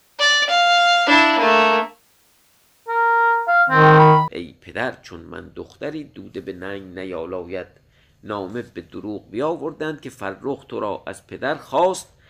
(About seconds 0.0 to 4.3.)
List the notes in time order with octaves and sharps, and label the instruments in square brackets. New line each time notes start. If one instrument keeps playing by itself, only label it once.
[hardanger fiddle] D5
F5
D4 E4
A3 A#3
[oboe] A#4
F5
[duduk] D#3 [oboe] C4
[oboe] B5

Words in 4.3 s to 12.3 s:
ای پدر چون من دختری دوده به ننگ نیالاید نامه به دروغ بیاوردند که فرخ تو را از پدر خواست